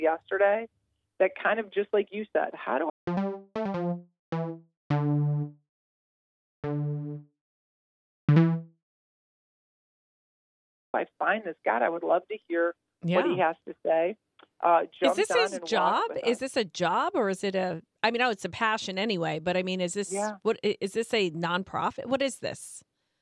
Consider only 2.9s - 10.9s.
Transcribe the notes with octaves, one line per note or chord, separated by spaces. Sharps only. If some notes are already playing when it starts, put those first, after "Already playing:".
F3
G3
A3
G3
F3
E3
D3
D3
D3
E3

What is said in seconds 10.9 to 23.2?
I find this? God, I would love to hear what he has to say. Uh, Is this his job? Is this a job or is it a? I mean, oh, it's a passion anyway. But I mean, is this Yeah. what? Is this a nonprofit? What is this?